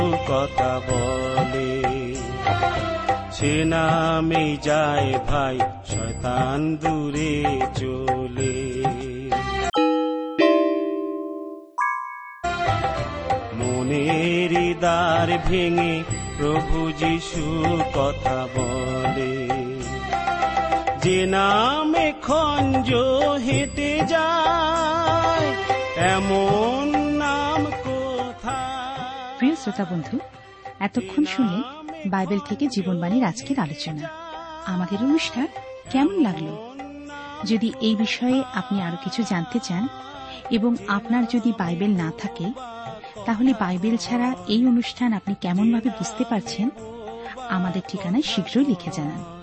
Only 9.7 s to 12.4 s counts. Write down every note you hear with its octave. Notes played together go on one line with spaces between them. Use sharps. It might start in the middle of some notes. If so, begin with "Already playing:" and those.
D#4 B4 G#5 E6 G7
D#4 E4 G4 D5 E5 C6
B5 C6 D6 G#6 C#7